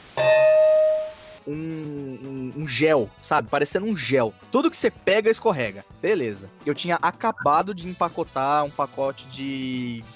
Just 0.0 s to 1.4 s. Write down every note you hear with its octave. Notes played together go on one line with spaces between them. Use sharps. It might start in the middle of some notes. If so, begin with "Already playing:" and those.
D#5 A5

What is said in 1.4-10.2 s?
um, um, um gel, sabe? Parecendo um gel. Tudo que você pega escorrega. Beleza. Eu tinha acabado de empacotar um pacote de.